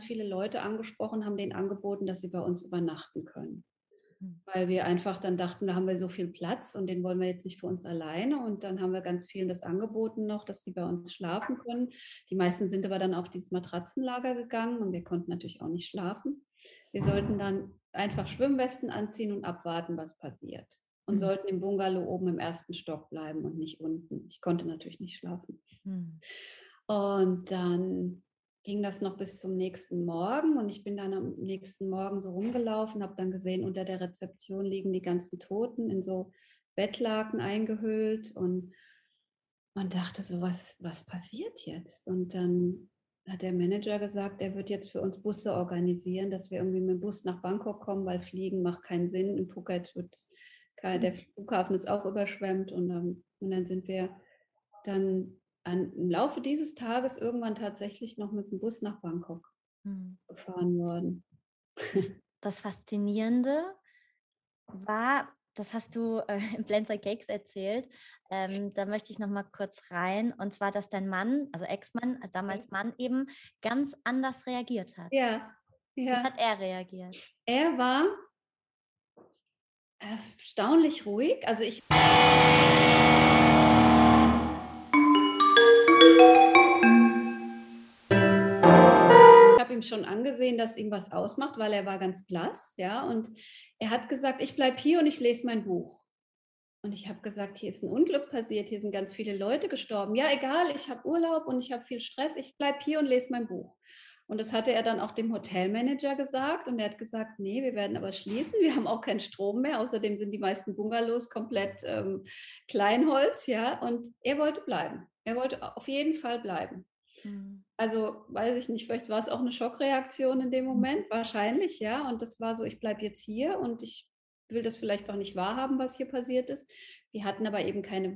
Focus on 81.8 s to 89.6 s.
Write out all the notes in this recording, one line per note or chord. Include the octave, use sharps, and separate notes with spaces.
D#2 B3
D4
G4
D6
A#4
E4
B4
F#5
G5
F4
A#3
G3 E4
D#2 C3 F3
A#4 B4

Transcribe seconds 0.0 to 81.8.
viele Leute angesprochen, haben denen angeboten, dass sie bei uns übernachten können. Hm. weil wir einfach dann dachten, da haben wir so viel Platz und den wollen wir jetzt nicht für uns alleine. Und dann haben wir ganz vielen das angeboten noch, dass sie bei uns schlafen können. Die meisten sind aber dann auf dieses Matratzenlager gegangen und wir konnten natürlich auch nicht schlafen. Wir sollten dann einfach Schwimmwesten anziehen und abwarten, was passiert. Und mhm. sollten im Bungalow oben im ersten Stock bleiben und nicht unten. Ich konnte natürlich nicht schlafen. Mhm. Und dann ging das noch bis zum nächsten Morgen und ich bin dann am nächsten Morgen so rumgelaufen, habe dann gesehen, unter der Rezeption liegen die ganzen Toten in so Bettlaken eingehüllt und man dachte so, was, was passiert jetzt? Und dann hat der Manager gesagt, er wird jetzt für uns Busse organisieren, dass wir irgendwie mit dem Bus nach Bangkok kommen, weil Fliegen macht keinen Sinn. In Phuket wird der Flughafen ist auch überschwemmt und dann, und dann sind wir dann an, im Laufe dieses Tages irgendwann tatsächlich noch mit dem Bus nach Bangkok hm. gefahren worden. Das Faszinierende war, das hast du äh, im Blends Cakes erzählt, ähm, da möchte ich noch mal kurz rein, und zwar, dass dein Mann, also Ex-Mann, also damals Mann eben, ganz anders reagiert hat. Ja. ja. Wie hat er reagiert? Er war erstaunlich ruhig. Also ich